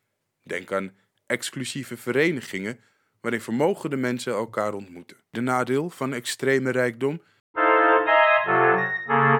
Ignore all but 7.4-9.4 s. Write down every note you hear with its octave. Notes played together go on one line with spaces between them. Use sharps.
D#4 E4 A4 C5 F5
D#5 E5 G#5 A#5 C6 D#6
C3 F#3 F4 A4
A#6
C#3 A#3 G#4 A4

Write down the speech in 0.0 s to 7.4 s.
Denk aan exclusieve verenigingen waarin vermogende mensen elkaar ontmoeten. De nadeel van extreme rijkdom